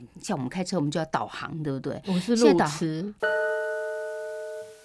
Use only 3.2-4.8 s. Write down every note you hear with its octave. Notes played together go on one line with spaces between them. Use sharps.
A4 D#5 F#6